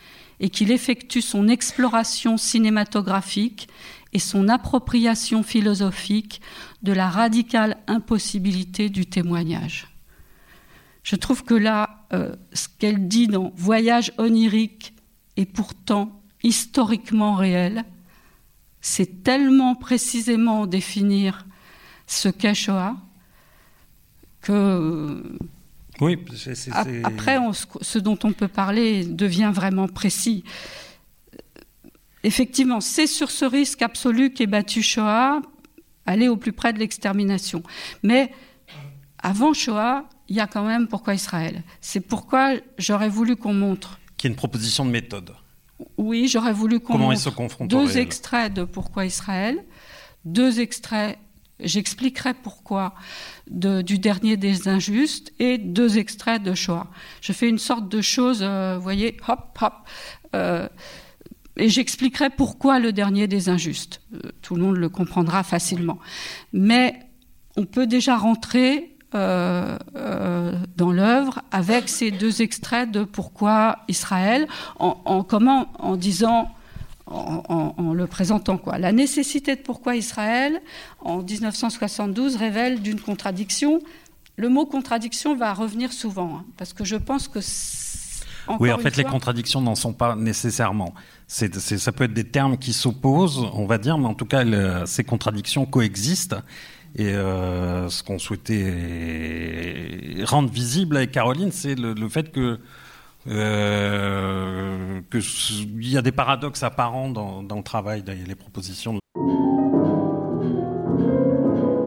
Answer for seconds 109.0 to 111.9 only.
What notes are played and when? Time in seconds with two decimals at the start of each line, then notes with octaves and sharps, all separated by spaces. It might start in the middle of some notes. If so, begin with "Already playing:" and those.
109.15 G1 F2 C#3 F#3 A#5
109.30 A5
109.44 G5
109.58 D#5
109.72 G#1 G#2 E3 G3 A4
109.86 F4
110.00 G4
110.14 G#4
110.28 E1 E2 B2 G4
110.43 F#4
110.57 F4
110.71 G#4
110.85 F#1 F2 C#3 A4
111.00 A#4
111.07 C5
111.14 B4
111.29 C#5
111.42 B1 A2 F3 G#3 C#5
111.62 B4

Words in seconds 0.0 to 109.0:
et qu'il effectue son exploration cinématographique et son appropriation philosophique de la radicale impossibilité du témoignage. Je trouve que là, euh, ce qu'elle dit dans Voyage onirique et pourtant historiquement réel, c'est tellement précisément définir ce qu'est que oui, après ce dont on peut parler devient vraiment précis. Effectivement, c'est sur ce risque absolu qu'est battu Shoah, aller au plus près de l'extermination. Mais avant Shoah, il y a quand même pourquoi Israël. C'est pourquoi j'aurais voulu qu'on montre. Qui est une proposition de méthode. Oui, j'aurais voulu qu'on montre deux extraits de Pourquoi Israël, deux extraits, j'expliquerai pourquoi, du dernier des injustes, et deux extraits de Shoah. Je fais une sorte de chose, euh, vous voyez, hop, hop, euh, et j'expliquerai pourquoi le dernier des injustes. Euh, tout le monde le comprendra facilement. Mais on peut déjà rentrer dans l'œuvre avec ces deux extraits de Pourquoi Israël, en, comment, en disant, en, le présentant quoi. La nécessité de Pourquoi Israël en 1972 révèle d'une contradiction. Le mot contradiction va revenir souvent, hein, parce que je pense que oui, en fait, les contradictions n'en sont pas nécessairement. C'est, ça peut être des termes qui s'opposent, on va dire, mais en tout cas, ces contradictions coexistent. Et euh, ce qu'on souhaitait rendre visible avec Caroline, c'est le, fait que euh, qu'il y a des paradoxes apparents dans, dans le travail, dans les propositions de